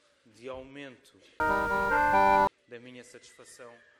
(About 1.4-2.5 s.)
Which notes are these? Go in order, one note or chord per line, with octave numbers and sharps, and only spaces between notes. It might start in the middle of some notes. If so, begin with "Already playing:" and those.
Already playing: D#4 A#4
G3
G3
D4 C5
G3 G5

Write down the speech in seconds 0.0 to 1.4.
de aumento